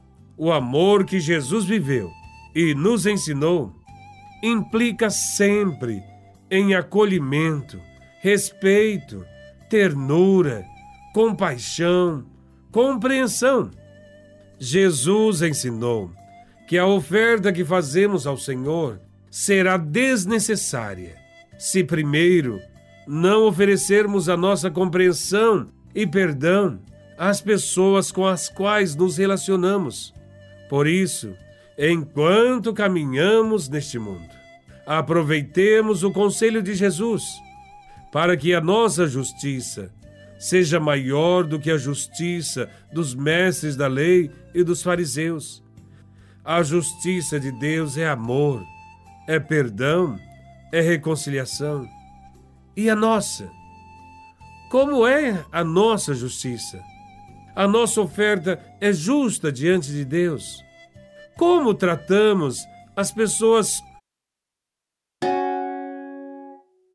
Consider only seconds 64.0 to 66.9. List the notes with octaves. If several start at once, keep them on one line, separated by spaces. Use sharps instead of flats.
C#4 F#4